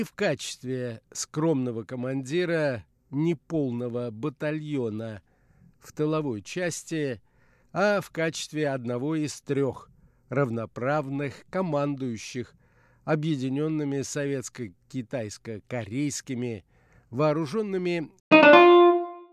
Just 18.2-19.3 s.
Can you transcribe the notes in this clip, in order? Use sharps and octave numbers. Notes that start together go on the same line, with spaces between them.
D#4
D4
F4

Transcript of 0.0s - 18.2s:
в качестве скромного командира неполного батальона в тыловой части, а в качестве одного из трех равноправных командующих объединенными советско-китайско-корейскими вооруженными